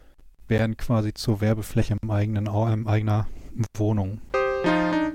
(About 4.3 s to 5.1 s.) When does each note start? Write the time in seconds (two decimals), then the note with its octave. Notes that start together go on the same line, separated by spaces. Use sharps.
4.34 G4 C5 D#6
4.64 F3 D#4 F4
4.92 D4 D#4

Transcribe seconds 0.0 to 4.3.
werden quasi zur Werbefläche im eigenen, in eigener Wohnung.